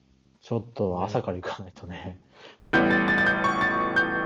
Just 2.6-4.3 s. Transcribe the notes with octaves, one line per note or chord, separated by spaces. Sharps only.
A1 A2 G3 B3 G6
A6
A6
A6
G6
C#6
A6
G6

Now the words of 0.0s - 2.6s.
ちょっと朝から行かないとね。